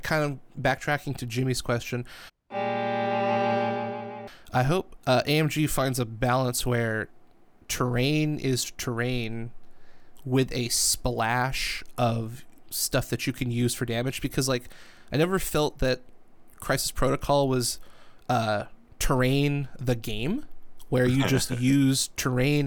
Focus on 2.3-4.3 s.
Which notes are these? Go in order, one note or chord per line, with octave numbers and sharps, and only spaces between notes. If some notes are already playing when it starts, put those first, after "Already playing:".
A#2 G3 G#3